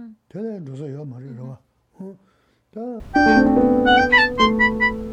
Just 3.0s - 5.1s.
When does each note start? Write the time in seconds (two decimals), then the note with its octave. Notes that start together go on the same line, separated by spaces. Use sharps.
3.15 D4 G5
3.26 A3
3.36 C4
3.46 C4
3.56 B3
3.86 F#5
3.98 G5
4.13 B5
4.18 A5
4.39 A3 C6
4.60 B5
4.81 B5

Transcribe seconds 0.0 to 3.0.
되는 도서요 말이로 어.다